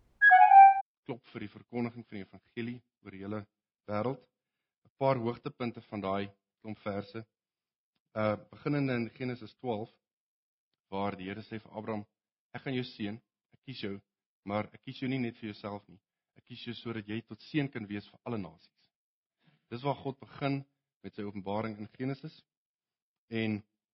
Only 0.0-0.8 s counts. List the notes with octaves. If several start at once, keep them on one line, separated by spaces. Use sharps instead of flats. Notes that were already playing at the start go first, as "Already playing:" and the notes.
G#6
F#5
G#5
G5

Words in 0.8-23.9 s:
klop vir die verkondiging van die evangelie oor die hele wêreld. 'n Paar hoogtepunte van daai klomp verse. Uh beginnende in Genesis 12 waar die Here sê vir Abraham: "Ek gaan jou seën, ek kies jou, maar ek kies jou nie net vir jouself nie. Ek kies jou sodat jy tot seën kan wees vir alle nasies." Dis waar God begin met sy openbaring in Genesis. En